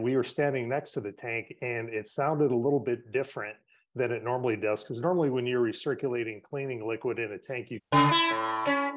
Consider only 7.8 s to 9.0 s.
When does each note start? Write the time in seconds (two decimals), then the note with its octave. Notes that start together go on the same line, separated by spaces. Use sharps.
7.92 C#3
8.11 E4
8.31 A2
8.67 C#4